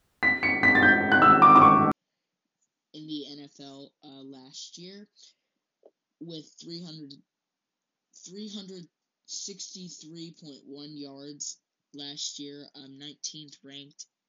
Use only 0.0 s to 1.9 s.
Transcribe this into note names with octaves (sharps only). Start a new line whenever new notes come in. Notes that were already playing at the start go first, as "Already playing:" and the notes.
B6
C#7
B6
A6
G6
F#6
E6
D6
D6
C#6